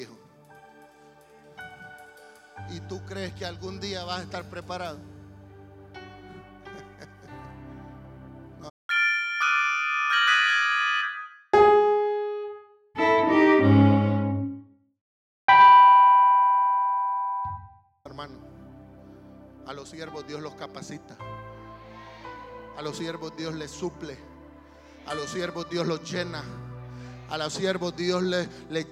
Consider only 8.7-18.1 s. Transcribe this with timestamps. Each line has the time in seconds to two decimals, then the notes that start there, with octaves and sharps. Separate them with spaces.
8.89 F6 A6 D7 G7
9.40 D6 D#6 F6 F#6 A6 D#7
10.10 F6 G6 G#6 A#6 F#7
10.27 D#6 F#6 G#6 A6 B6 D#7
10.47 F6 G#6
11.53 G#4
12.96 E4 A4
13.26 D#4 G4
13.62 G#2 C#4
15.48 G5 B5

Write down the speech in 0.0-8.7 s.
hijo. ¿Y tú crees que algún día vas a estar preparado? No,